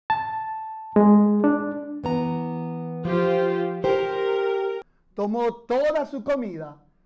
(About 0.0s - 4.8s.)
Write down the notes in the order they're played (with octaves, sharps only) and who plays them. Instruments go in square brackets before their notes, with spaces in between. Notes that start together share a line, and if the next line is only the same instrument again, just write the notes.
[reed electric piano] A5
G#3
D4
[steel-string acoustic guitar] E3 B3 A#5
[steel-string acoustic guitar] F3 [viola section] F4 G4 C5
[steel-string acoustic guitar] G4 C5 [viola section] A#4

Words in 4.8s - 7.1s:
tomó toda su comida